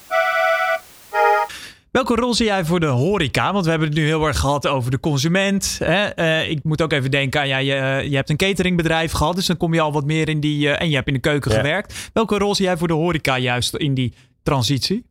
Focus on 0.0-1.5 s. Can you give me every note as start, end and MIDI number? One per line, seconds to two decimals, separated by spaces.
0.11 0.75 76
0.11 0.75 78
0.11 0.75 86
1.14 1.43 68
1.14 1.43 70
1.14 1.43 75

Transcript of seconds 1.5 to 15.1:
Welke rol zie jij voor de horeca? Want we hebben het nu heel erg gehad over de consument. Hè? Uh, ik moet ook even denken aan, ja, je, uh, je hebt een cateringbedrijf gehad. Dus dan kom je al wat meer in die... Uh, en je hebt in de keuken ja. gewerkt. Welke rol zie jij voor de horeca juist in die transitie?